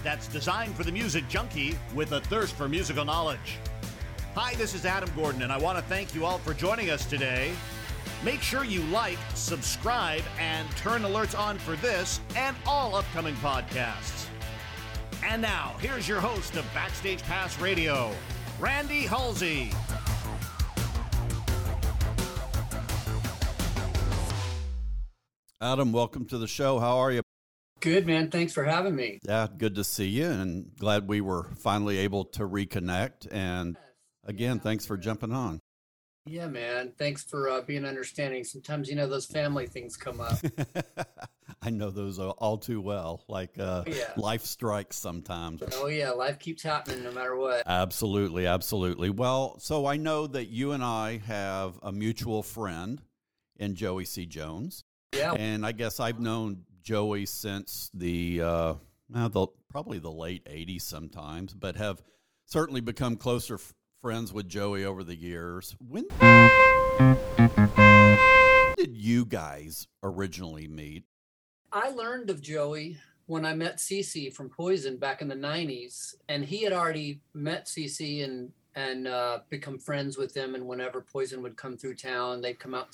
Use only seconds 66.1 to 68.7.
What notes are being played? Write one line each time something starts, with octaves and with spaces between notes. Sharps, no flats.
A#2 C5
C3
A#2
G#2
G#2 C5
C5